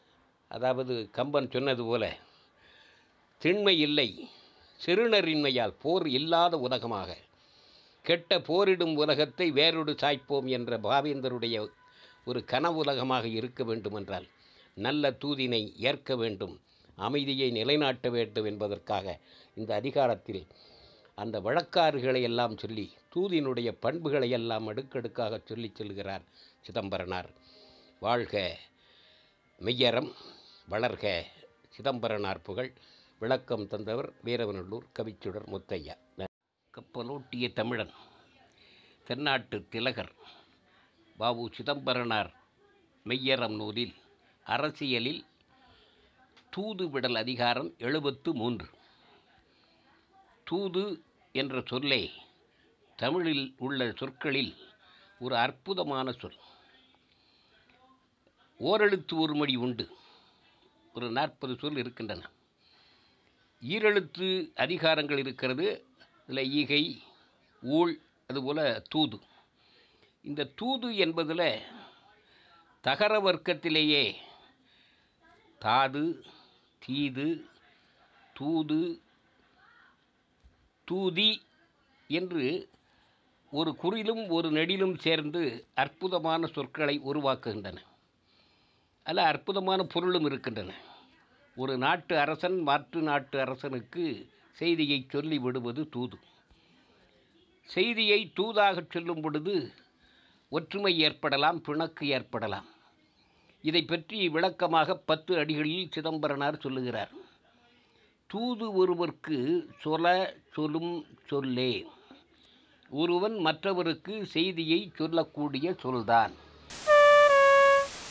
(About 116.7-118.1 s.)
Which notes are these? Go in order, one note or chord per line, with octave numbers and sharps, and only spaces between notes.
D5
C#5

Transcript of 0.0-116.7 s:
அதாவது கம்பன் சொன்னது போல திண்மை இல்லை. சிறுநரின்மையால் போர் இல்லாத உலகமாக. கெட்ட போரிடும் உலகத்தை வேறொரு சாய்ப்போம் என்ற பாவேந்தருடைய ஒரு கனவுலகமாக இருக்க வேண்டுமென்றால் நல்ல தூதினை ஏற்க வேண்டும் அமைதியை நிலைநாட்ட வேண்டும் என்பதற்காக இந்த அதிகாரத்தில் அந்த வழக்காறுகளை எல்லாம் சொல்லி தூதினுடைய பண்புகளை எல்லாம் அடுக்கடுக்காக சொல்லி செல்கிறார் சிதம்பரனார். வாழ்க மெய்யரம் வளர்க சிதம்பரனார் புகழ். விளக்கம் தந்தவர் வீரவநல்லூர் கவிச்சுடர் முத்தையா. கப்பலோட்டிய தமிழன் தென்னாட்டு திலகர் பாபு சிதம்பரனார் மெய்யரம் நூலில் அரசியலில் தூது விடல் அதிகாரம் எழுபத்து மூன்று தூது என்ற சொல்லே தமிழில் உள்ள சொற்களில் ஒரு அற்புதமான சொல். ஓரெழுத்து ஒரு மொழி உண்டு. ஒரு நாற்பது சொல் இருக்கின்றன. ஈரெழுத்து அதிகாரங்கள் இருக்கிறது. இதில் ஈகை ஊழ் அதுபோல் தூது. இந்த தூது என்பதில் தகர வர்க்கத்திலேயே தாது தீது தூது தூதி என்று ஒரு குறிலும் ஒரு நெடிலும் சேர்ந்து அற்புதமான சொற்களை உருவாக்குகின்றன. அதில் அற்புதமான பொருளும் இருக்கின்றன. ஒரு நாட்டு அரசன் மாற்று நாட்டு அரசனுக்கு செய்தியை சொல்லி விடுவது தூது. செய்தியை தூதாகச் சொல்லும் பொழுது ஒற்றுமை ஏற்படலாம் பிணக்கு ஏற்படலாம். இதை பற்றி விளக்கமாக பத்து அடிகளில் சிதம்பரனார் சொல்லுகிறார். தூது ஒருவர்க்கு சொல சொல்லும் சொல்லே. ஒருவன் மற்றவருக்கு செய்தியை சொல்லக்கூடிய சொல்தான்.